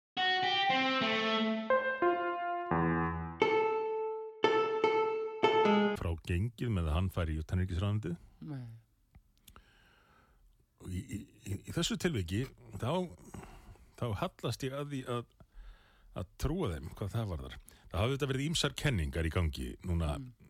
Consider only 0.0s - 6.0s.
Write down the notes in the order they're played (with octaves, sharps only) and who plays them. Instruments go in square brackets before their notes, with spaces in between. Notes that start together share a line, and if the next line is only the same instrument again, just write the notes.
[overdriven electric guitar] F#4
G4
C4
A3
[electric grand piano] C5
F4
E2
[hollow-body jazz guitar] A4
A4
A4
A4
G#3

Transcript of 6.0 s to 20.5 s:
frá gengið með að hann færi í utanríkisræðandi Nei. og í, í, í, í þessu tilviki þá, þá hallast ég að því að, að trúa þeim hvað það var þar. Það hafði þetta verið ímsar kenningar í gangi núna